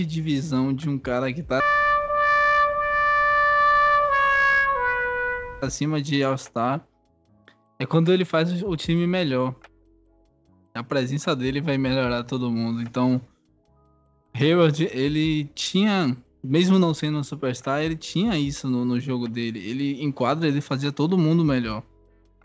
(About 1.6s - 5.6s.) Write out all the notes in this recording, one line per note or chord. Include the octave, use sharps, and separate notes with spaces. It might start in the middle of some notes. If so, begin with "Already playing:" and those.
Already playing: D5
D5
D5
C#5
B4